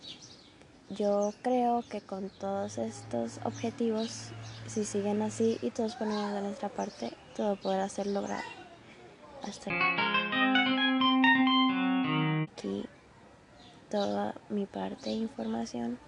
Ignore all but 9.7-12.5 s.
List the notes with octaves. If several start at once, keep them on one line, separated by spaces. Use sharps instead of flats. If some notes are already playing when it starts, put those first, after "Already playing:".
Already playing: F3 C#4
F#4
G#3 A#4
C5
C4 D#5
F#5
C4
G#5
C4 C6
A#5
C4
C6
F#3
D#3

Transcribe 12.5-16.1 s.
aquí toda mi parte de información.